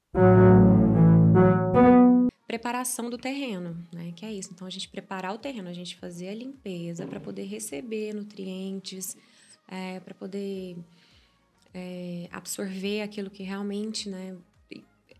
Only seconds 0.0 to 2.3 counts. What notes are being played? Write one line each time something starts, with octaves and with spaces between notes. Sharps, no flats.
A1 A2 F#3
E3
F#3
B3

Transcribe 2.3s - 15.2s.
preparação do terreno, né? Que é isso. Então, a gente preparar o terreno, a gente fazer a limpeza para poder receber nutrientes, é, para poder é, absorver aquilo que realmente, né?